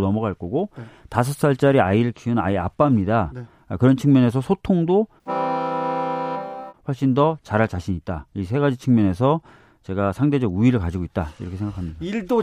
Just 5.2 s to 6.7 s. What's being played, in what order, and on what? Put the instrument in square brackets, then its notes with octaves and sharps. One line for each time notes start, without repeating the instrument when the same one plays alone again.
[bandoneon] E3 G3 C4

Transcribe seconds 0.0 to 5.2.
넘어갈 거고 다섯 네. 살짜리 아이를 키우는 아이 아빠입니다. 네. 아, 그런 측면에서 소통도